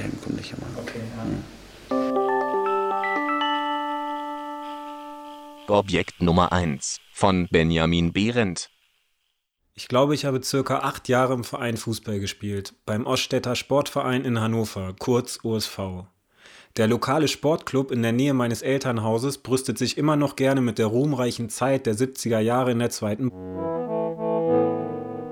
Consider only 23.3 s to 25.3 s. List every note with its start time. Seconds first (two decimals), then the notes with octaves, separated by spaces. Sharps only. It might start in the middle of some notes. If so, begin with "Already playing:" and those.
Already playing: F#2
23.54 E3 E4
23.74 B3
23.85 E3 A3
24.16 E3 A3
24.46 A2 B3
24.78 D#3
25.08 D#3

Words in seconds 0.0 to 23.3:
herkömmliche Markt. Okay, ja. Objekt Nummer 1 von Benjamin Behrendt. Ich glaube, ich habe circa acht Jahre im Verein Fußball gespielt, beim Oststädter Sportverein in Hannover, kurz OSV. Der lokale Sportclub in der Nähe meines Elternhauses brüstet sich immer noch gerne mit der ruhmreichen Zeit der 70er Jahre in der zweiten